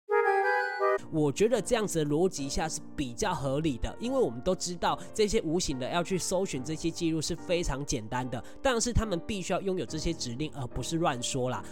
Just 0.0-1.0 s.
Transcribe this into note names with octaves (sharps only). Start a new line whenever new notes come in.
G#4 A#4
G4 G5 G#5 G#6
B4 G#5 G6
F#6
G4 B4 D#5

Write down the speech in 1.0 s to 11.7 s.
我觉得这样子的逻辑下是比较合理的，因为我们都知道这些无形的要去搜寻这些记录是非常简单的，但是他们必须要拥有这些指令，而不是乱说啦。